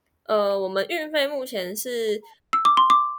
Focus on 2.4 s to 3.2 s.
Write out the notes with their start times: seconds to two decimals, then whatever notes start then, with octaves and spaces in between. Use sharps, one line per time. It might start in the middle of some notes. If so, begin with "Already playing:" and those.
2.53 E6
2.65 D6
2.77 C6
2.90 D6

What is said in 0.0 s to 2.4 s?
呃，我们运费目前是。